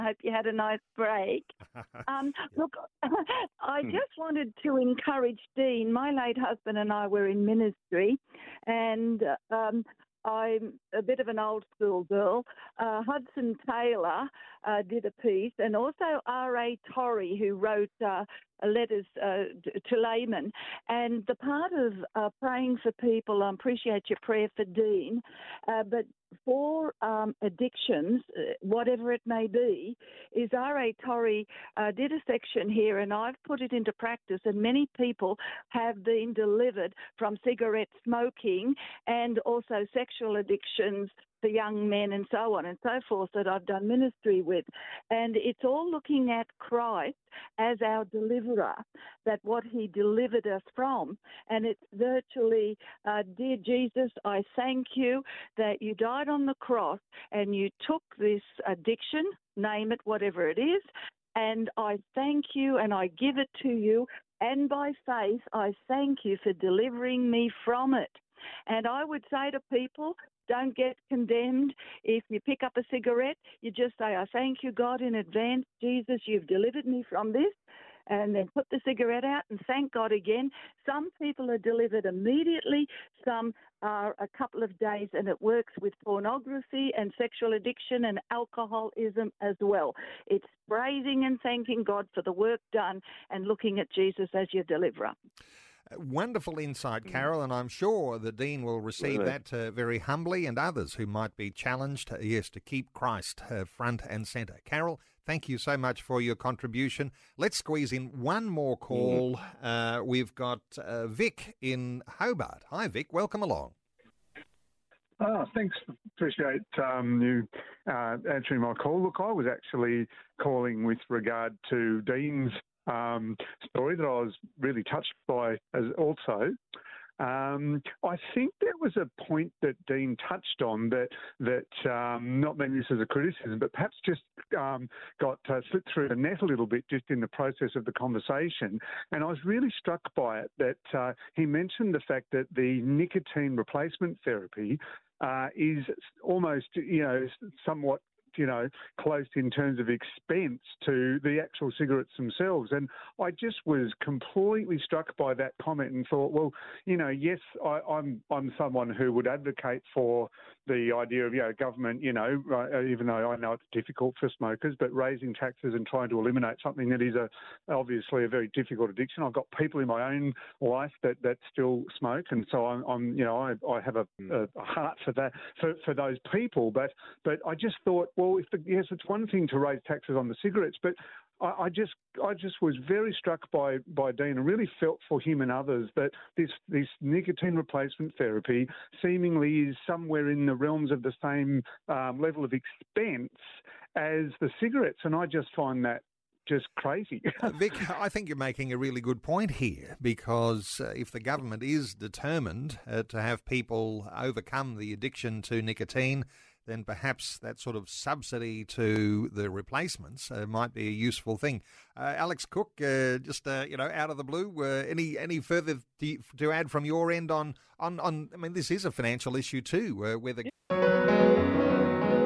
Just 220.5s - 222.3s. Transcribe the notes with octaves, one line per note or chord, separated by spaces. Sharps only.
F#3 C#5
F#3 B4
B3
F#3 G#3
F#3 B3
F#2
D#3
C#4
F#3 B3
F#3
F#3 G#3
B3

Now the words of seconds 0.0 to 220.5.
I hope you had a nice break. Um, look, I hmm. just wanted to encourage Dean. My late husband and I were in ministry, and um, I'm a bit of an old school girl. Uh, Hudson Taylor uh, did a piece, and also R.A. Torrey, who wrote uh, letters uh, to laymen. And the part of uh, praying for people, I appreciate your prayer for Dean, uh, but for um, addictions, uh, whatever it may be, is R.A. Torrey uh, did a section here, and I've put it into practice, and many people have been delivered from cigarette smoking and also sexual addictions the young men and so on and so forth that I've done ministry with. And it's all looking at Christ as our deliverer, that what he delivered us from. And it's virtually, uh, Dear Jesus, I thank you that you died on the cross and you took this addiction, name it, whatever it is. And I thank you and I give it to you. And by faith, I thank you for delivering me from it. And I would say to people, don't get condemned. If you pick up a cigarette, you just say, I thank you, God, in advance. Jesus, you've delivered me from this. And then put the cigarette out and thank God again. Some people are delivered immediately, some are a couple of days, and it works with pornography and sexual addiction and alcoholism as well. It's praising and thanking God for the work done and looking at Jesus as your deliverer. Wonderful insight, mm. Carol, and I'm sure the Dean will receive that uh, very humbly and others who might be challenged, uh, yes, to keep Christ uh, front and centre. Carol, thank you so much for your contribution. Let's squeeze in one more call. Mm. we've got uh, Vic in Hobart. Hi, Vic. Welcome along. Ah, thanks. Appreciate um, you uh, answering my call. Look, I was actually calling with regard to Dean's um, story that I was really touched by as also. Um, I think there was a point that Dean touched on that that um, not meant this as a criticism, but perhaps just um, got uh, slipped through the net a little bit just in the process of the conversation. And I was really struck by it that uh, he mentioned the fact that the nicotine replacement therapy uh, is almost, you know, somewhat you know, close in terms of expense to the actual cigarettes themselves. And I just was completely struck by that comment and thought, well, you know, yes, I, I'm I'm someone who would advocate for the idea of you know government, you know, even though I know it's difficult for smokers, but raising taxes and trying to eliminate something that is a obviously a very difficult addiction. I've got people in my own life that that still smoke, and so I'm, I'm you know I, I have a, hmm. a, heart for that for, for those people. But but I just thought, well, if the, yes, it's one thing to raise taxes on the cigarettes, but I, I just I just was very struck by by Dean and really felt for him and others that this this nicotine replacement therapy seemingly is somewhere in the realms of the same um, level of expense as the cigarettes, and I just find that just crazy. Uh, Vic, I think you're making a really good point here because uh, if the government is determined uh, to have people overcome the addiction to nicotine, then perhaps that sort of subsidy to the replacements uh, might be a useful thing. Uh, Alex Cook, uh, just you know, out of the blue, any any further to, to, add from your end on, on on? I mean, this is a financial issue too, where the yeah.